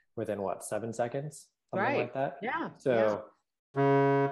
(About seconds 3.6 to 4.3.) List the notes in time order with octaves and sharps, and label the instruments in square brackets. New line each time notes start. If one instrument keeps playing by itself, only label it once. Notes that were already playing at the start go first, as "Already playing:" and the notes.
[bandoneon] C#3